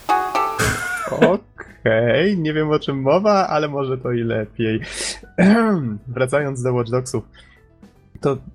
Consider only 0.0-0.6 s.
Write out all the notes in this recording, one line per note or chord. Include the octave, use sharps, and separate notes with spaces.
F#4 G#4
G4 A4